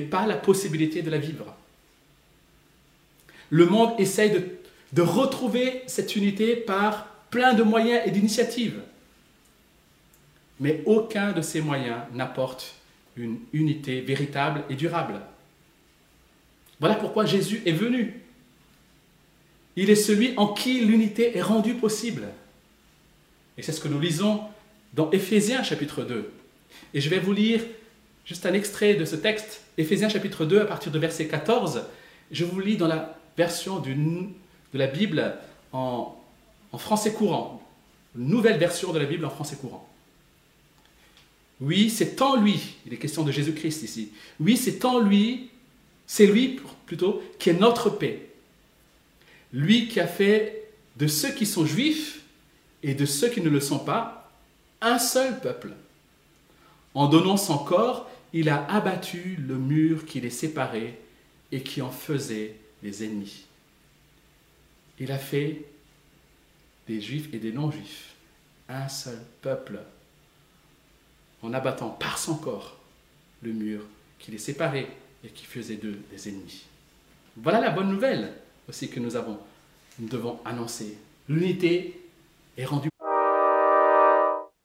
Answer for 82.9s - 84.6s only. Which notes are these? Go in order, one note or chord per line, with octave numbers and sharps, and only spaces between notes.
D#4 G4 A#4 B4 D5 D#5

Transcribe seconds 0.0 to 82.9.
pas la possibilité de la vivre. Le monde essaye de, retrouver cette unité par plein de moyens et d'initiatives. Mais aucun de ces moyens n'apporte une unité véritable et durable. Voilà pourquoi Jésus est venu. Il est celui en qui l'unité est rendue possible. Et c'est ce que nous lisons dans Éphésiens chapitre 2. Et je vais vous lire Juste un extrait de ce texte, Éphésiens chapitre 2, à partir de verset 14. Je vous lis dans la version de la Bible en, français courant, nouvelle version de la Bible en français courant. Oui, c'est en lui, il est question de Jésus-Christ ici. Oui, c'est en lui, c'est lui plutôt, qui est notre paix. Lui qui a fait de ceux qui sont juifs et de ceux qui ne le sont pas un seul peuple, en donnant son corps il a abattu le mur qui les séparait et qui en faisait des ennemis. Il a fait des juifs et des non-juifs un seul peuple en abattant par son corps le mur qui les séparait et qui faisait d'eux des ennemis. Voilà la bonne nouvelle aussi que nous avons, nous devons annoncer. L'unité est rendue